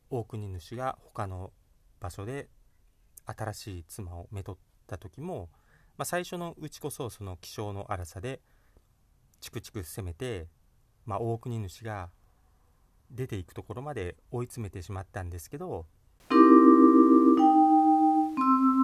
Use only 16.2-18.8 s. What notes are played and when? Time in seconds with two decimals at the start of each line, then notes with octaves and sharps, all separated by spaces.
16.30 C4 D#4 E4 G4 A#4 D6
17.38 D#4 G5
18.37 C4 C6 E6